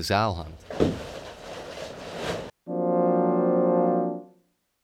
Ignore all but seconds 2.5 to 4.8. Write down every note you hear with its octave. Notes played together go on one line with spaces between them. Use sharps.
F3 F#3 A#3 C4 D4